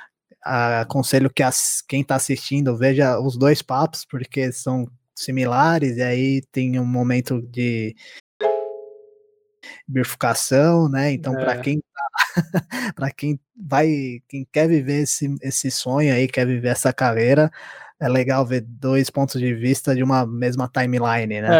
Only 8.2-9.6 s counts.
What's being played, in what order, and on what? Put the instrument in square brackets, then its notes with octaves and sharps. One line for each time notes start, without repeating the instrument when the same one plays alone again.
[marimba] G#4 A4 C5 E5 G#5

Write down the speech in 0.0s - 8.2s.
aconselho que as, quem está assistindo veja os dois papos, porque são similares, e aí tem um momento de